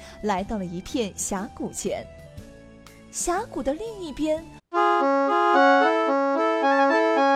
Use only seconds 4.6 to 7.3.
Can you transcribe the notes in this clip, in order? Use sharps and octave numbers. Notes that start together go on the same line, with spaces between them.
F4 G#4
C#4
F4 G#4
C#4 F#5
E4 A4
C#4
E4 A4
C#4 G#5
A5
G#5
E4 A4 A5
C#4 G#5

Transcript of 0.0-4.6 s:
来到了一片峡谷前。峡谷的另一边